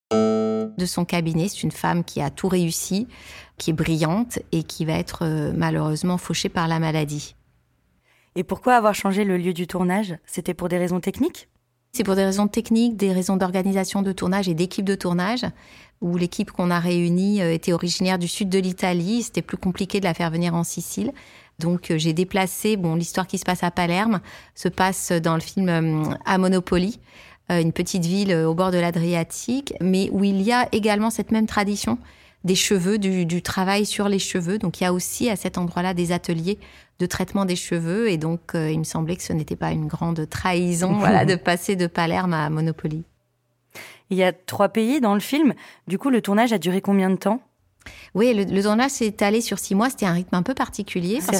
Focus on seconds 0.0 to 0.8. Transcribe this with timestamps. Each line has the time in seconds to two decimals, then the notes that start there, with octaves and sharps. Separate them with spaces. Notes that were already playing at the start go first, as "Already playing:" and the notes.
0.11 A2